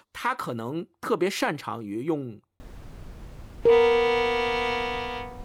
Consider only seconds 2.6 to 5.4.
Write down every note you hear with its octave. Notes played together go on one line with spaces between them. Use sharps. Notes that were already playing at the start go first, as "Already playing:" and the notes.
A#3 B3 A#4